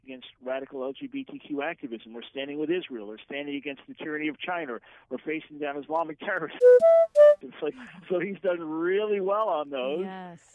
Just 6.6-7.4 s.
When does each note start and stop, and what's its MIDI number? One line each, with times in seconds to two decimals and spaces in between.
6.61 6.77 71
6.81 7.03 76
7.17 7.31 74